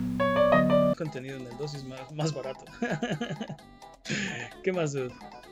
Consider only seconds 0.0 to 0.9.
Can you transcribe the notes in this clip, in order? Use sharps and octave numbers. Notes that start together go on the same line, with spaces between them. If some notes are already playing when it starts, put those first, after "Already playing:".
Already playing: A#2 F#3 B3
C#5
D5
D3 F#3 B3 D#5
D5